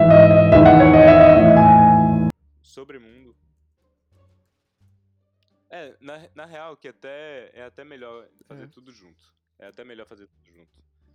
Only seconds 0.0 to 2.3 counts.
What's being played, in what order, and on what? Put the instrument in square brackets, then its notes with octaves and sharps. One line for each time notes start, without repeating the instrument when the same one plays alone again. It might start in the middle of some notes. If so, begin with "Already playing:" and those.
Already playing: [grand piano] G#2 E3 E5
D#5
D#5
E2 E5
D#3
F#5
C#5
D#5
E5
D#5
A2 E3 E5
G#5